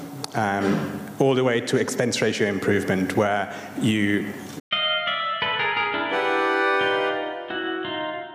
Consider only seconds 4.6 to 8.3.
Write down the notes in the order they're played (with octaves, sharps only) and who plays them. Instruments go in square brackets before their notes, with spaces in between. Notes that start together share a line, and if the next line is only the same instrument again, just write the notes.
[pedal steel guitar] D#5 F5
D5 E5
A4 B4
G#4 A#4
G#4 A#4
D4 E4
[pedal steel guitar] D4 E4 [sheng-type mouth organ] G4 B4 D5 F#5
[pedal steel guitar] D#4 F4
E4 F#4
D#4 F4